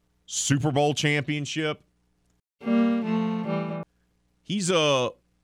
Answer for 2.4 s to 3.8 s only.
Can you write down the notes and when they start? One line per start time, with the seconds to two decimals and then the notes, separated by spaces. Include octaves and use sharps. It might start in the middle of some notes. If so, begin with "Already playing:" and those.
2.63 G3 A#3
3.05 F3 A3
3.47 E3 G3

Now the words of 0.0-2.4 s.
Super Bowl championship.